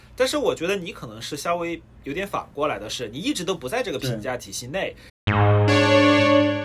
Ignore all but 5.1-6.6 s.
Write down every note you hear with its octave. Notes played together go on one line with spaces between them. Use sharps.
G#2
D4 C#5